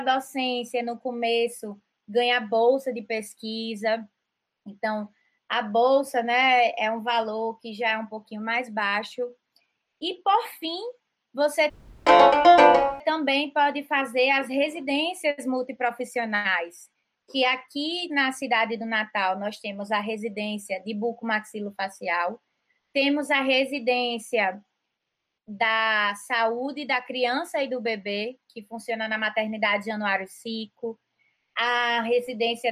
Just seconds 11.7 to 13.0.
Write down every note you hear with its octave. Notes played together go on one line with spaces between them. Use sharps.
D3 F3 A3 D4
C#4
D4
F4
F3 B3 D4
C#4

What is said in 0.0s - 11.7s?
a docência no começo ganha bolsa de pesquisa. Então, a bolsa, né, é um valor que já é um pouquinho mais baixo. E por fim, você